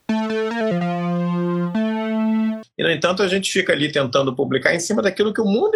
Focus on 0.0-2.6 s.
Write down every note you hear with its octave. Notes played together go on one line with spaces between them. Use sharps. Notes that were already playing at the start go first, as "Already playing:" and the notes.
A3
A3
A#3
A3
F3
F3
A3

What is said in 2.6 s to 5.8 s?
E, no entanto, a gente fica ali tentando publicar em cima daquilo que o mundo